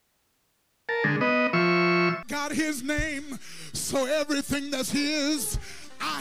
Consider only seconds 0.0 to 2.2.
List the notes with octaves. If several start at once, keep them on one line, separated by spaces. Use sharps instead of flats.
A#4 A5
D3 G#3
B3 D#5
F3 E5 C#6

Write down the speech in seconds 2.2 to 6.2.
got his name, so everything that's his, I